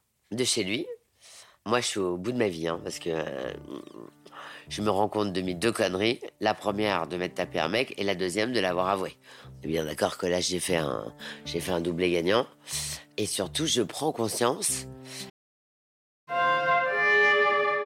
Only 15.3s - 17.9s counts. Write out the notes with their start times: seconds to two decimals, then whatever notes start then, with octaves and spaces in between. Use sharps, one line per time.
16.30 C5 F5
16.90 G#4 D5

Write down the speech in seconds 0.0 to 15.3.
de chez lui. Moi, je suis au bout de ma vie, hein, parce que euh, je me rends compte de mes deux conneries. La première, de m'être tapé un mec, et la deuxième, de l'avoir avoué. On est bien d'accord que là, j'ai fait un, j'ai fait un doublé gagnant. Et surtout, je prends conscience